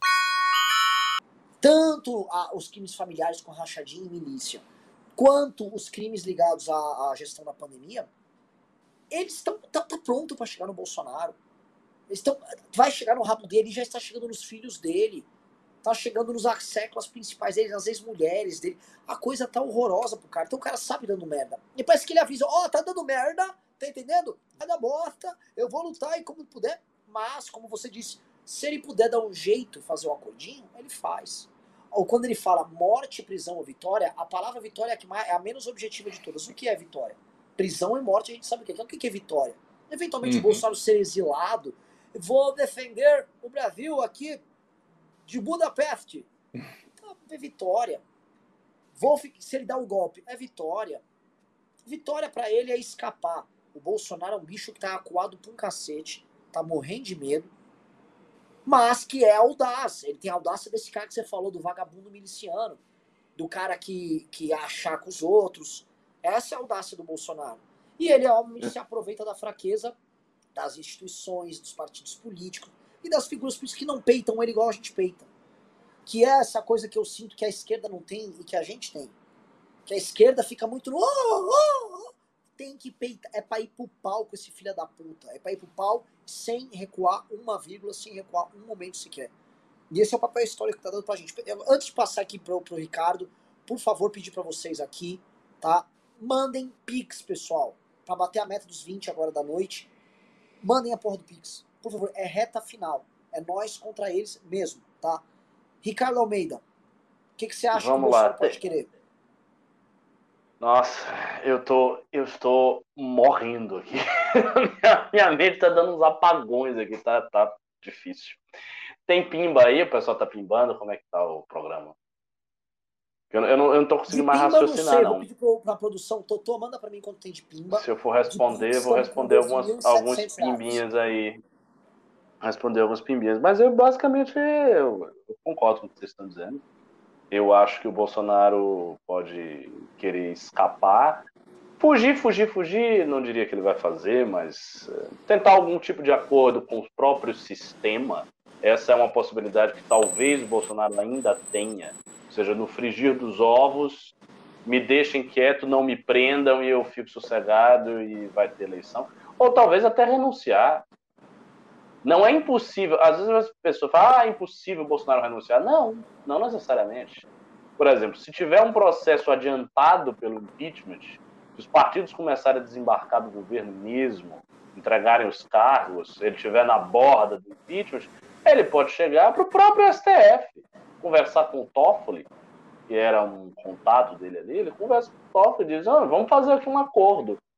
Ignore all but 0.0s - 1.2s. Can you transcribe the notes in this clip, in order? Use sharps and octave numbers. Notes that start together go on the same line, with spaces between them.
C#6 F#6 A#6 C#7
D#6 F#7 G7
E6 A6 D7 F#7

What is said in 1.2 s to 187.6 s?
tanto a, os crimes familiares com rachadinha e milícia, quanto os crimes ligados à, à gestão da pandemia, eles estão tá, tá pronto para chegar no Bolsonaro. Eles estão, vai chegar no rabo dele, já está chegando nos filhos dele, tá chegando nos séculos principais dele, nas ex-mulheres dele. A coisa tá horrorosa pro cara. Então o cara sabe dando merda. E parece que ele avisa, ó, oh, tá dando merda, tá entendendo? Vai dar bosta, eu vou lutar e como puder. Mas, como você disse, se ele puder dar um jeito, fazer um acordinho, ele faz. Ou quando ele fala morte, prisão ou vitória, a palavra vitória é a, que mais, é a menos objetiva de todas. O que é vitória? Prisão e morte a gente sabe o que é. Então o que é vitória? Eventualmente uhum. o Bolsonaro ser exilado. Vou defender o Brasil aqui de Budapeste. Então, é vitória. Vou, se ele dá o um golpe, é vitória. Vitória para ele é escapar. O Bolsonaro é um bicho que tá acuado pra um cacete, tá morrendo de medo mas que é audaz. Ele tem a audácia desse cara que você falou, do vagabundo miliciano, do cara que, que achaca os outros. Essa é a audácia do Bolsonaro. E ele, obviamente, se aproveita da fraqueza das instituições, dos partidos políticos e das figuras políticas que não peitam ele igual a gente peita. Que é essa coisa que eu sinto que a esquerda não tem e que a gente tem. Que a esquerda fica muito. Oh, oh, oh. Tem que peitar, é pra ir pro pau com esse filho da puta. É pra ir pro pau sem recuar uma vírgula, sem recuar um momento sequer. E esse é o papel histórico que tá dando pra gente. Antes de passar aqui pro, pro Ricardo, por favor, pedir para vocês aqui, tá? Mandem Pix, pessoal. Pra bater a meta dos 20 agora da noite. Mandem a porra do Pix. Por favor, é reta final. É nós contra eles mesmo, tá? Ricardo Almeida, o que, que você acha Vamos que lá. pode querer? Nossa, eu tô, eu estou morrendo aqui. minha, minha mente tá dando uns apagões aqui, tá, tá difícil. Tem pimba aí? O pessoal tá pimbando? Como é que tá o programa? Eu, eu, não, eu não tô conseguindo mais pimba, raciocinar, não. não. Vou pedir pro, pra produção. Totô, manda pra mim quanto tem de pimba. Se eu for responder, eu vou responder algumas, alguns pimbinhas aí. Responder alguns pimbinhas. Mas eu basicamente eu, eu concordo com o que vocês estão dizendo. Eu acho que o Bolsonaro pode querer escapar. Fugir, fugir, fugir, não diria que ele vai fazer, mas uh, tentar algum tipo de acordo com o próprio sistema. Essa é uma possibilidade que talvez o Bolsonaro ainda tenha. Ou seja, no frigir dos ovos, me deixem quieto, não me prendam e eu fico sossegado e vai ter eleição. Ou talvez até renunciar. Não é impossível. Às vezes as pessoas falam, ah, é impossível o Bolsonaro renunciar. Não, não necessariamente. Por exemplo, se tiver um processo adiantado pelo impeachment, se os partidos começarem a desembarcar do governo mesmo, entregarem os cargos, ele estiver na borda do impeachment, ele pode chegar para o próprio STF, conversar com o Toffoli, que era um contato dele ali, ele conversa com o Toffoli e diz, ah, vamos fazer aqui um acordo.